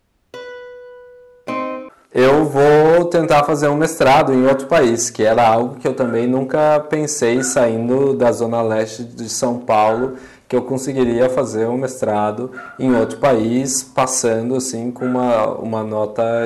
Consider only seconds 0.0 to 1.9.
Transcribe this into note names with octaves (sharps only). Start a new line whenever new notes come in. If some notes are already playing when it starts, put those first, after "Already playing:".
B4
C4 D#4